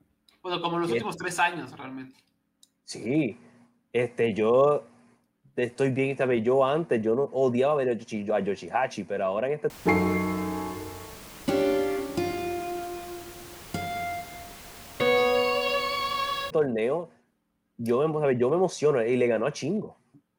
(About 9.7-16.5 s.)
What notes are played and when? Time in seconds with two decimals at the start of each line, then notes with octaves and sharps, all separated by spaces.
9.86 F#2 D#4 A4 G#5 C#6 C7
11.48 C#4 D4 F4 G4
12.17 F4
13.74 F5
15.01 B3 C#5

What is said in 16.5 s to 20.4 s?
torneo, yo me, emociono y le ganó a Chingo.